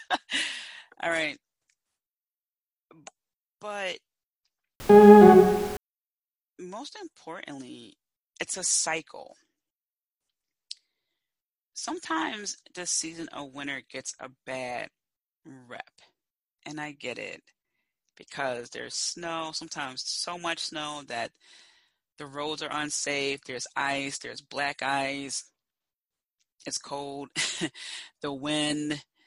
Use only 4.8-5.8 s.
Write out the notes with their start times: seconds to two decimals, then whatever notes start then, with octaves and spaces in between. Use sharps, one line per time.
4.89 G#3 G#4
5.21 F#3 F#4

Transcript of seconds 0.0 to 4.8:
All right. But